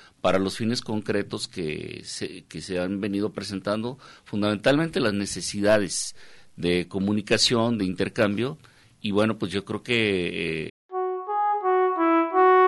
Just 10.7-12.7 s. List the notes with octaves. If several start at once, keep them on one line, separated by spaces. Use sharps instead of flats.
F#4
G#4
F#4
E4
F#4